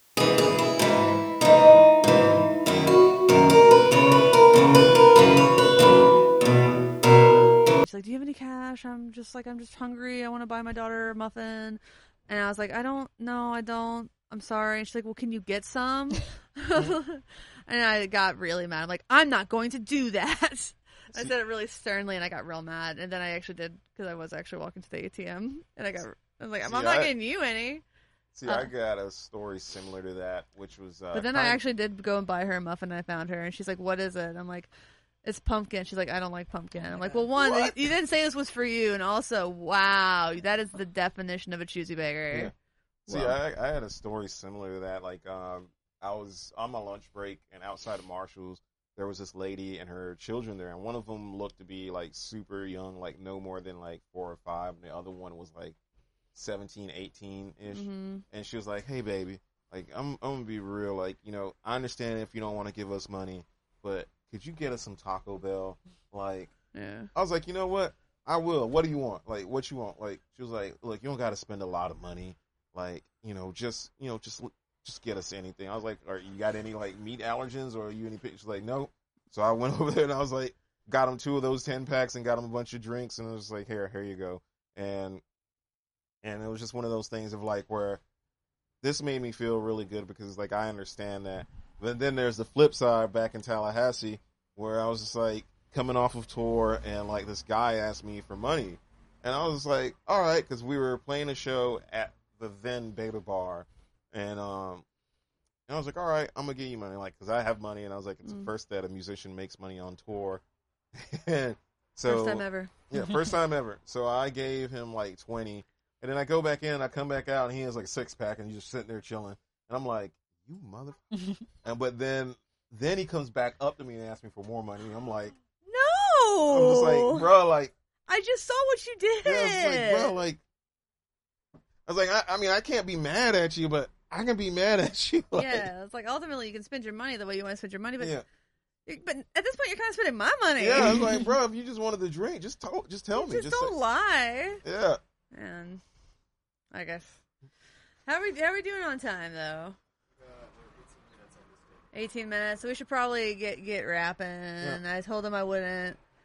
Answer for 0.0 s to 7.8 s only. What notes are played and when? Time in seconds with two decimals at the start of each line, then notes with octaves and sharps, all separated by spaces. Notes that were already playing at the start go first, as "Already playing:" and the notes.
0.17 G#2 E3 G#4
0.38 G#4
0.58 E4
0.79 G#2 E3
1.41 G#2 E3 D#4
2.04 G#2 E3
2.66 F#2 D#3 E4
2.87 F#4
3.29 F#2 D#3 A#4
3.50 A#4
3.71 B4
3.91 E2 C#3 E3 C#5
4.12 B4
4.33 A#4
4.53 E2 C#3 E3
4.75 B4
4.95 A#4
5.16 F#2 C#3 E3 B4
5.37 C#5
5.58 B4
5.79 F#2 C#3 E3
6.41 E2 B2
7.03 E2 B2 A#4
7.66 C#3 E3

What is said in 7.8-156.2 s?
She's like, "Do you have any cash? I'm just like I'm just hungry. I want to buy my daughter a muffin." And I was like, "I don't. No, I don't. I'm sorry." And she's like, "Well, can you get some?" and I got really mad. I'm like, "I'm not going to do that." I said it really sternly, and I got real mad. And then I actually did because I was actually walking to the ATM, and I got. I was like, "I'm See, not I- getting you any." See, Uh. I got a story similar to that, which was. Uh, But then I actually did go and buy her a muffin. And I found her, and she's like, "What is it?" I'm like, "It's pumpkin." She's like, "I don't like pumpkin." I'm like, "Well, one, What? you didn't say this was for you, and also, wow, that is the definition of a choosy beggar." Yeah. See, Wow. I, I had a story similar to that. Like, um, I was on my lunch break, and outside of Marshalls, there was this lady and her children there, and one of them looked to be like super young, like no more than like four or five, and the other one was like 17, 18 ish. hmm And she was like, "Hey, baby, like I'm, I'm gonna be real. Like, you know, I understand if you don't want to give us money, but could you get us some Taco Bell? Like, Yeah. I was like, you know what? I will. What do you want? Like, what you want? Like, she was like, look, you don't got to spend a lot of money. Like, you know, just, you know, just, just get us anything. I was like, are you got any like meat allergens or are you any? She's like, no. So I went over there and I was like, got him two of those ten packs and got him a bunch of drinks and I was like, here, here you go. And, and it was just one of those things of like where this made me feel really good because like I understand that. But then there's the flip side back in Tallahassee where I was just like coming off of tour and like this guy asked me for money. And I was like, all right, because we were playing a show at the then Beta Bar. And, um, and I was like, all right, I'm going to give you money. Like, because I have money. And I was like, it's Mm. the first that a musician makes money on tour. and so, First time ever. yeah, first time ever. So I gave him like 20. And then I go back in, I come back out, and he has like a six pack, and he's just sitting there chilling. And I'm like, you mother. and but then then he comes back up to me and asks me for more money. I'm like, No, I'm just like, bro, like, I just saw what you did. yeah, like, bro, like, I was like, I, I mean, I can't be mad at you, but I can be mad at you. Like, yeah, it's like ultimately you can spend your money the way you want to spend your money, but yeah, but at this point you're kind of spending my money. yeah. I was like, bro, if you just wanted to drink, just tell, just tell me, just, just don't say- lie. yeah. And I guess how are we how are we doing on time though? Eighteen minutes. So we should probably get get wrapping. I told him I wouldn't